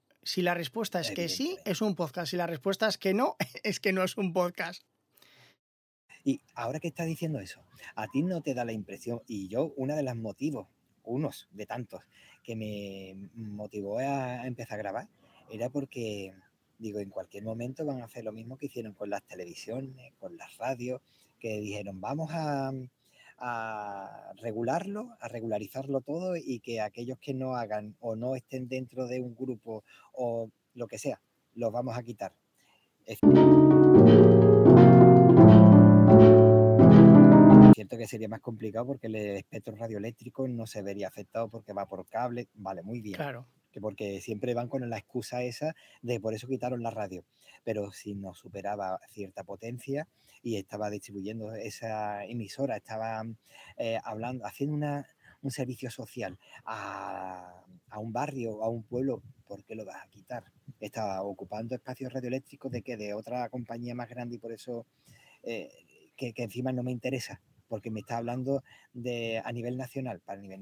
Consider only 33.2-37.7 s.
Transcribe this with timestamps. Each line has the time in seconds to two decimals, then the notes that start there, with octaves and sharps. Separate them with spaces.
33.23 C#3 F#3 A3 D4
33.36 D#4
33.46 D4
33.70 F#4
33.94 A2 F3 A#3 G4
34.08 G#4
34.18 G4
34.42 G#4
34.65 C3 F3 A#3 F#4
34.77 F4
34.87 F#4
35.01 F4
35.29 F4
35.37 A2 F3 G#3 E4
35.72 D4
36.08 A2 F#3 A3
36.79 C3 E3 G#3 E4
36.96 E4
37.14 D4
37.32 D#4
37.50 C3 D#3 G#3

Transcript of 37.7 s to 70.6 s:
cierto que sería más complicado porque el espectro radioeléctrico no se vería afectado porque va por cable, vale, muy bien. Claro que porque siempre van con la excusa esa de por eso quitaron la radio. Pero si no superaba cierta potencia y estaba distribuyendo esa emisora, estaba eh, hablando, haciendo una, un servicio social a, un barrio, a un pueblo, ¿por qué lo vas a quitar? Estaba ocupando espacios radioeléctricos de que de otra compañía más grande y por eso eh, que, que encima no me interesa porque me está hablando de a nivel nacional. Para el nivel